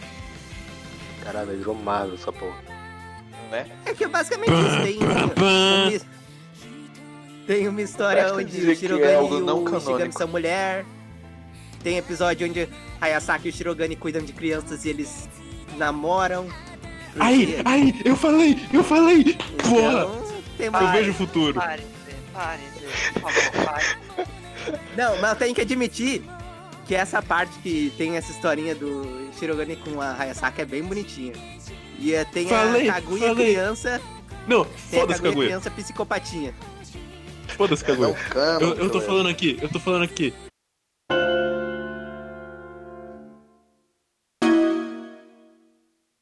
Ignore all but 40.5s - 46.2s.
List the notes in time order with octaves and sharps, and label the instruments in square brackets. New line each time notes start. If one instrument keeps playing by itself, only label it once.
[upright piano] D2 F4 C5 F#6 E7 F#7
[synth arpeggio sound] A#3 E4 F#4 D#5 G#6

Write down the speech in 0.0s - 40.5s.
Caralho, virou Marvel essa porra. né? É que é basicamente isso. Tem, uma, tem uma história onde o Shirogane é e não o canônico. são mulher. Tem episódio onde Hayasaka e o Shirogane cuidam de crianças e eles namoram. Ai, ai, eu falei, eu falei! Porra! Então, tem Eu vejo o futuro. Pare, pare, por favor. Não, mas eu tenho que admitir que essa parte que tem essa historinha do Shirogane com a Hayasaka é bem bonitinha. E eh, tem Falei, a Kaguya falei. criança, Não, foda-se, Kaguya Kaguya. criança psicopatinha. Foda-se, É, Kaguya. Eu, eu tô falando aqui, eu tô falando aqui.